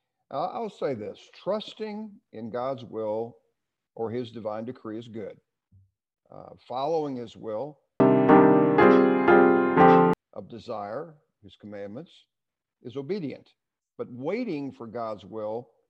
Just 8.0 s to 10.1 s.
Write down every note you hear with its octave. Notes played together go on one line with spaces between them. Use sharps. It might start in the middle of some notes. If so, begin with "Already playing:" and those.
Already playing: C3 D#3 G3 D4
C3 D#3 G3 D4
G3 C4 F4 G#4
G3 C4 F4 G#4
D3 F3 C4 G4